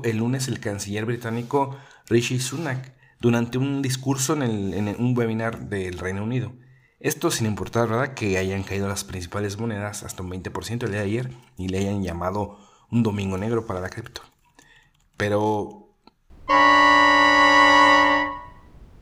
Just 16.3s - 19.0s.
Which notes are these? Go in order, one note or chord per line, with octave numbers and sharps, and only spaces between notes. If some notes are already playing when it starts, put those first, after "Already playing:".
F#2 D4 C#5 A#5 B5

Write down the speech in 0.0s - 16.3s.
el lunes el canciller británico Rishi Sunak durante un discurso en, un webinar del Reino Unido. Esto sin importar ¿verdad? que hayan caído las principales monedas hasta un 20% el día de ayer y le hayan llamado un domingo negro para la cripto. Pero,